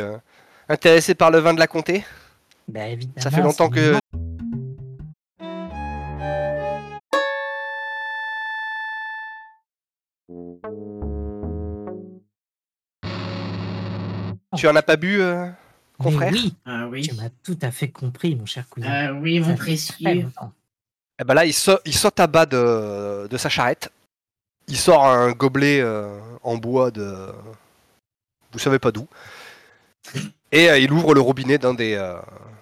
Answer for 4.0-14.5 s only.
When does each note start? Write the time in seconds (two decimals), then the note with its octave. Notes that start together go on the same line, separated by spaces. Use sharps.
4.13 E2
4.39 A#3
4.52 C3
4.78 C3
4.99 D#3
5.40 F#3 E4
5.73 D2 G#5
6.18 D5 G5 G#5
6.57 G#4 G#5
7.13 C#5 A5
10.29 F2
10.64 G#2 A3
11.02 D2
11.43 E2
11.87 F#3
13.04 G#2 F3 F#3 C#4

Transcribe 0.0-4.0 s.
euh. Intéressé par le vin de la comté? Bah, évidemment. Ça fait longtemps que évident.